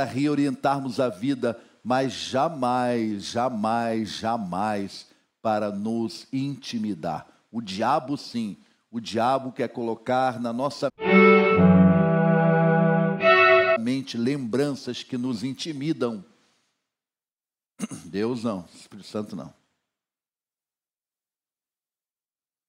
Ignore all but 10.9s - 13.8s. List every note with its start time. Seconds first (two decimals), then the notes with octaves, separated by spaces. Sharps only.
11.04 G3 F#4 A4
11.54 F#2 E3
11.91 G3
13.18 F#4 E5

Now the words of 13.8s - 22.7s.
mente lembranças que nos intimidam. Deus não, Espírito Santo não.